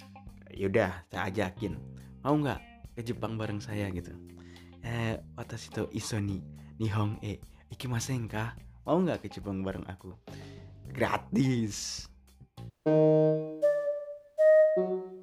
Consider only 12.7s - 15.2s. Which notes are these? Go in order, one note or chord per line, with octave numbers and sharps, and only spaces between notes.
D#3
D5
D#5
F#3